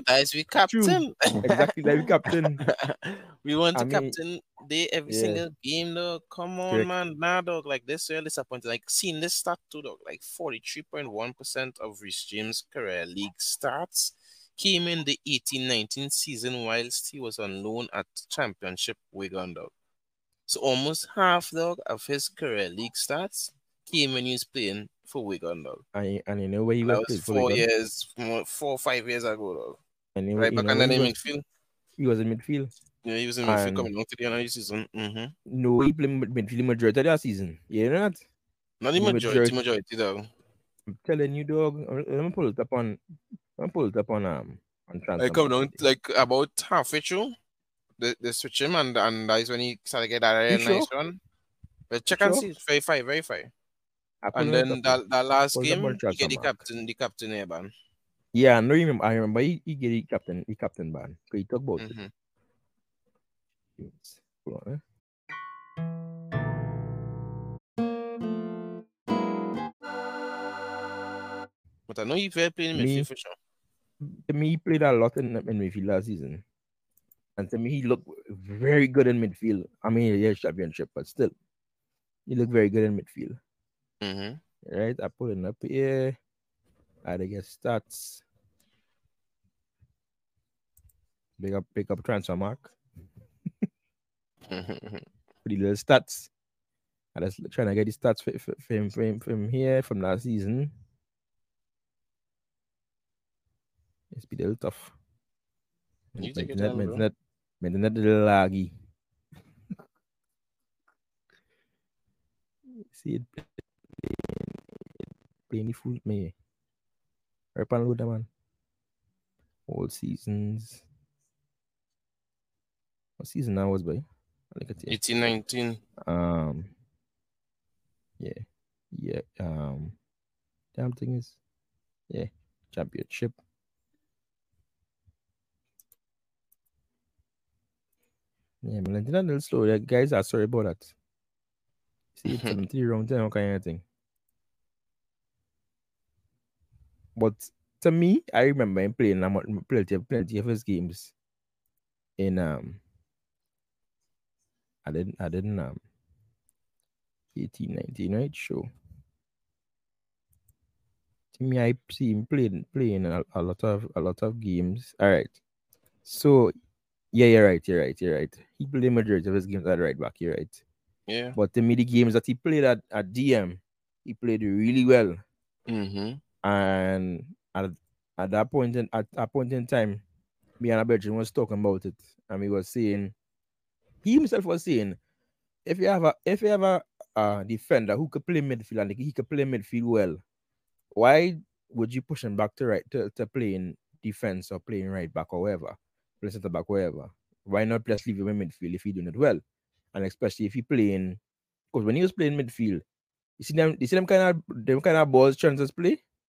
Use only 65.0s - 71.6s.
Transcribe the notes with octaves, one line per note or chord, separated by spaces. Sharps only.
C6 C#6 F#6 A#6 B6 D7
E3
B1 A#2 D3 A#3 E5 A6
A#3 C#5
F3 A3
F#3 G#3 A#3 B3 D4 E4
D#2 G4 C5 G#5
G2 B3 D4 B4 F6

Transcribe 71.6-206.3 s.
But I know he very playing in midfield for sure. To me, he played a lot in, in midfield last season, and to me, he looked very good in midfield. I mean, yeah, championship, but still, he looked very good in midfield. Mm-hmm. Right, I put it up here. I guess stats. Big up, pick up Transfermarkt. Pretty little stats. I just trying to get the stats for, for, for him, for him from here from last season. It's been a little tough. You take your Internet, time, internet, internet a little laggy. See it playing the fool me. Rip and load them man. All seasons. What season that was by? Look at it. 18, 19. Um, yeah, yeah. Um, damn thing is, yeah, championship. Yeah, man, it's not a little slow. Like, guys are sorry about that. See, it's 73 round 10 kind of thing. But to me, I remember him playing mu- plenty of plenty of his games in um I didn't I didn't um 18, 19, right? Sure. To me, I see him playing playing a, a lot of a lot of games. All right. So yeah, you're right, you're right, you're right. He played the majority of his games at right back, you're right. Yeah. But to me, the games that he played at, at DM, he played really well. Mm-hmm. And at, at that point in at that point in time, me and Abedrin was talking about it, and he was saying he himself was saying if you have a if you have a, defender who could play midfield and he could play midfield well, why would you push him back to right to, to playing defense or playing right back or wherever, play center back wherever? Why not just leave him in midfield if he doing it well? And especially if he playing because when he was playing midfield, you see them you see them kind of them kind of balls chances play.